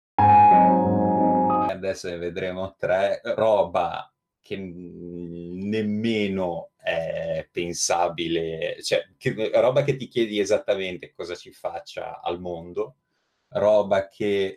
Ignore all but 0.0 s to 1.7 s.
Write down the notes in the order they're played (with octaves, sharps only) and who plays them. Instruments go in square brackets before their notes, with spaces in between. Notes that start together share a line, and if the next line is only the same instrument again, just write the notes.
[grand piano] G#2 G#5
F#3 C4 D#4
G#2
F#3 C4 D#4
D#6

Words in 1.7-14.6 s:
adesso ne vedremo tre roba che nemmeno è pensabile cioè che, roba che ti chiedi esattamente cosa ci faccia al mondo roba che